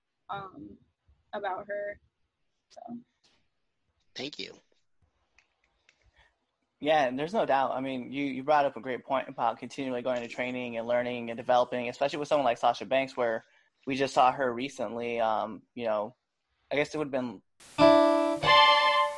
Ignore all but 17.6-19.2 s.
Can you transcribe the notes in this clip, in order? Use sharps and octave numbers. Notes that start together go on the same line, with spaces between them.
D4 E4
D5 F#5 A5 C6